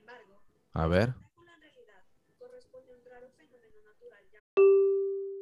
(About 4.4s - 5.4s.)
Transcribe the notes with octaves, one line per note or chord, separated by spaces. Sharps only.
G4